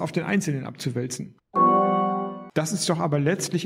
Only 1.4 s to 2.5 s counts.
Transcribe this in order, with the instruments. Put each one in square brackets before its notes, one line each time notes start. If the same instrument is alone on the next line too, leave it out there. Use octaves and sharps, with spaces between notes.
[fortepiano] F3 B3 [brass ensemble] G3 F#5 [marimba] C#6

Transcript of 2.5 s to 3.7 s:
Das ist doch aber letztlich